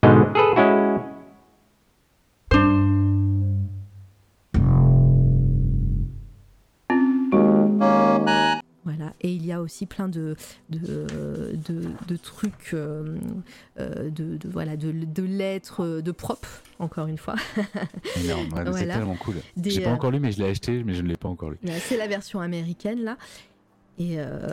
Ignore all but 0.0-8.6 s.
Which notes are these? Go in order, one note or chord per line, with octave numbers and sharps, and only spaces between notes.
G#2 B2 D3 G#3 D#5
G#4 A4 B4
G#3 C#4 E4 F#4
G2 D4 C5
F1 G2
C4 C#4 F4
D#2 G#3 F#4
D#2 A#3 C#4
G#5 A#5 F#6